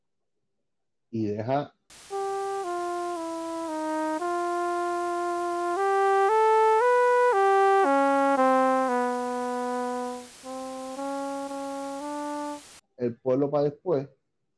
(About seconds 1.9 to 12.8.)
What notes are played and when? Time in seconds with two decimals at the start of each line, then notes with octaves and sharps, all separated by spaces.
2.12 G4
2.64 F4
3.17 E4
3.69 D#4
4.20 F4
5.77 G4
6.29 A4
6.81 B4
7.33 G4
7.85 C#4
8.37 C4
8.89 B3
10.45 C4
10.97 C#4
11.49 C#4
12.00 D4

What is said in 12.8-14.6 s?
el pueblo para después,